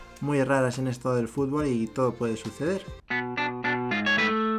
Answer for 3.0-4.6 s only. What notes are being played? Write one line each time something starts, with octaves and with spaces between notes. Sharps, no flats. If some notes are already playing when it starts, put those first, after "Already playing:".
B2 B3
B2 D4
B2 D4
G#2 F4
C#5
A3 B4